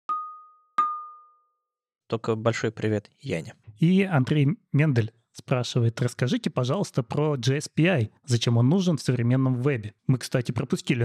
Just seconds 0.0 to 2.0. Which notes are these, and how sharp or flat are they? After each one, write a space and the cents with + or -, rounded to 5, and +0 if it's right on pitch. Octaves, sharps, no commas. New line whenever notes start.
D#6 -5
D#6 -35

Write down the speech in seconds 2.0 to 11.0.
только большой привет Яне. И Андрей Мендель спрашивает, расскажите, пожалуйста, про JSPI, зачем он нужен в современном вебе. Мы, кстати, пропустили